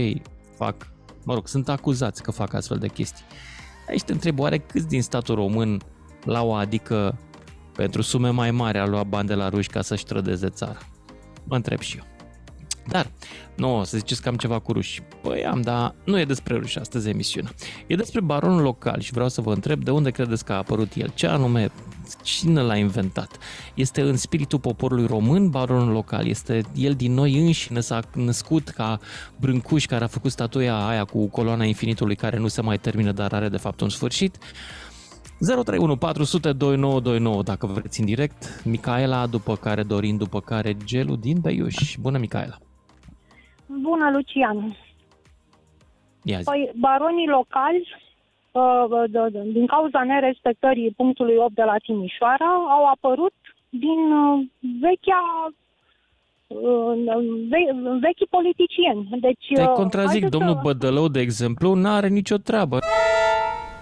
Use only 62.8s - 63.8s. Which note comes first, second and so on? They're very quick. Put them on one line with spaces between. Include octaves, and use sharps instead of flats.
E5 A4 A#4